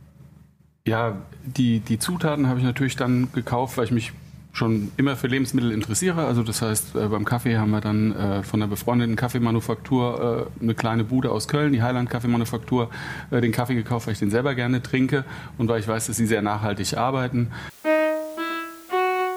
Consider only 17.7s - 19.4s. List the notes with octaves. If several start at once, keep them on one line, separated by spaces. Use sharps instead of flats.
D#4
E4
F#4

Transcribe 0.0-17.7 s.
ja, die, die Zutaten habe ich natürlich dann gekauft, weil ich mich schon immer für Lebensmittel interessiere. Also das heißt, äh, beim Kaffee haben wir dann äh, von der befreundeten Kaffeemanufaktur äh, eine kleine Bude aus Köln, die Highland Kaffeemanufaktur, den Kaffee gekauft, weil ich den selber gerne trinke und weil ich weiß, dass sie sehr nachhaltig arbeiten.